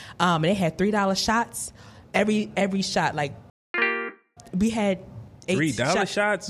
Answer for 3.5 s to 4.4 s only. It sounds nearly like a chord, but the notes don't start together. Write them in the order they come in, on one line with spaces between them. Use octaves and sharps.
F4 A#3 G4